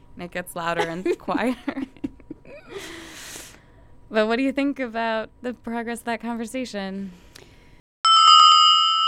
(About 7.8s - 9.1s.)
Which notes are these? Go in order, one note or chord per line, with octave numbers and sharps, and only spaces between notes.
E6
D#6
D#6
D#6
D#6